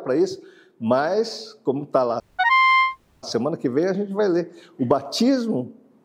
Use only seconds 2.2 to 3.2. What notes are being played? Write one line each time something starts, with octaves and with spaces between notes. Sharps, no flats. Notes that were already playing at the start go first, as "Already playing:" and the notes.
F#5
A#5
C6